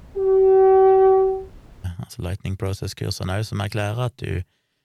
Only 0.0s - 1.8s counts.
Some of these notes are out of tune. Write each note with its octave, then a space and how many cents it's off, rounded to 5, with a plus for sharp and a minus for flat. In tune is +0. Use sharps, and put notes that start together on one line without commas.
G4 -45